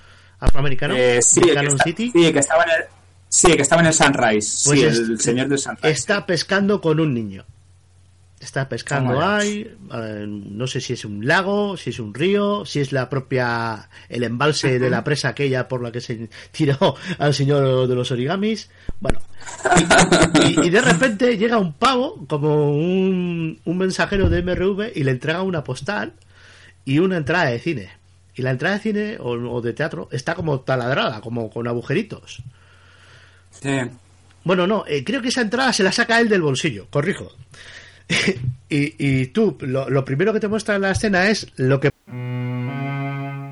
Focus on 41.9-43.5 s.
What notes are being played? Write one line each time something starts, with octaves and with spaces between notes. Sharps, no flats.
B2
C#3